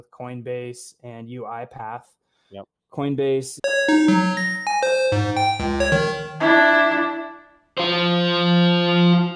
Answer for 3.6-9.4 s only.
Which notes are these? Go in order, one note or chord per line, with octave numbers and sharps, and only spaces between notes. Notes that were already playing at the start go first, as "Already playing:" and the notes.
C#5
D#4
F#3
A#6
G#5
C5
G#2
G5
C#2
C#5
D#3
D4 E4
F4 C5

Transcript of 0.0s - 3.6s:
with Coinbase and UiPath. Yep. Coinbase